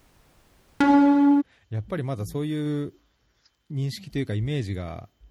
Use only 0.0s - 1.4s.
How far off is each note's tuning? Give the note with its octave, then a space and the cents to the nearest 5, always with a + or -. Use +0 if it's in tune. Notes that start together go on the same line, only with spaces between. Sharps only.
C#4 +45